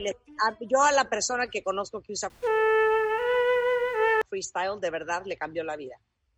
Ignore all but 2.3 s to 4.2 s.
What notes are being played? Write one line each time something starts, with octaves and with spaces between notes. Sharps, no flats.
B4
A4
B4
A4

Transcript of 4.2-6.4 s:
Freestyle, de verdad le cambió la vida.